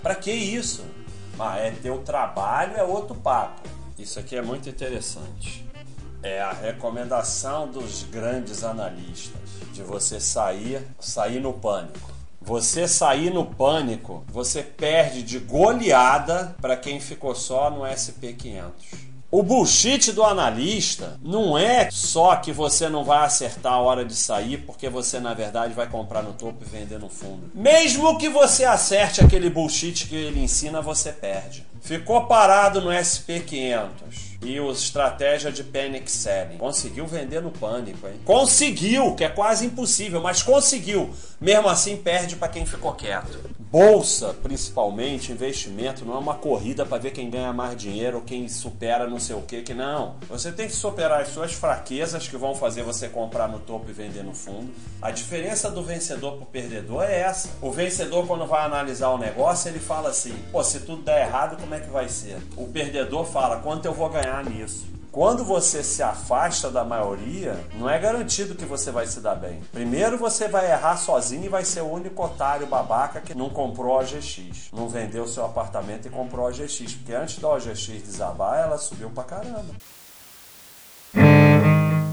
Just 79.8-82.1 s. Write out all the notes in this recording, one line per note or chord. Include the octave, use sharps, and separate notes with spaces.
G#2 D3
D#3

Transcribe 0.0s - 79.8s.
Para que isso? Ah, é teu trabalho, é outro papo. Isso aqui é muito interessante. É a recomendação dos grandes analistas de você sair, sair no pânico. Você sair no pânico, você perde de goleada para quem ficou só no SP500. O bullshit do analista não é só que você não vai acertar a hora de sair, porque você na verdade vai comprar no topo e vender no fundo. Mesmo que você acerte aquele bullshit que ele ensina, você perde. Ficou parado no SP500 e o estratégia de panic selling. Conseguiu vender no pânico, hein? Conseguiu, que é quase impossível, mas conseguiu. Mesmo assim, perde para quem ficou quieto. Bolsa, principalmente, investimento, não é uma corrida para ver quem ganha mais dinheiro ou quem supera não sei o que, que não. Você tem que superar as suas fraquezas que vão fazer você comprar no topo e vender no fundo. A diferença do vencedor pro perdedor é essa. O vencedor, quando vai analisar o negócio, ele fala assim: pô, se tudo der errado, como é que vai ser? O perdedor fala: quanto eu vou ganhar nisso? Quando você se afasta da maioria, não é garantido que você vai se dar bem. Primeiro você vai errar sozinho e vai ser o único otário babaca que não comprou a OGX. Não vendeu seu apartamento e comprou a OGX. Porque antes da OGX desabar, ela subiu pra caramba.